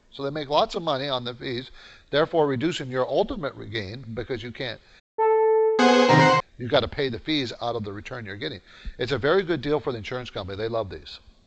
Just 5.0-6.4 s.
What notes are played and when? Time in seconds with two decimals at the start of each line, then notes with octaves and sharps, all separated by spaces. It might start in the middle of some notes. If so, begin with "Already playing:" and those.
5.18 A4
5.79 B3 G#4 C5 F#5
6.09 C3 D#3 C4 A#5
6.20 C5 F#5 C6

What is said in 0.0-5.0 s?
So they make lots of money on the fees, therefore reducing your ultimate gain because you can't